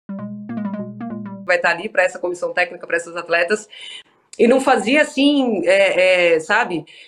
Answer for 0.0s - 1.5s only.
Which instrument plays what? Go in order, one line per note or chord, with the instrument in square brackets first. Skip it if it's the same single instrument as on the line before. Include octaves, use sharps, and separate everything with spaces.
[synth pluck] G3
B2 G#3
A#2 A#3
G#3
G3
G#3
B2
A#3
A#2 G#3
G3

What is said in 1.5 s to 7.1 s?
vai estar ali, para essa comissão técnica, para essas atletas. E não fazia assim, é, é, sabe?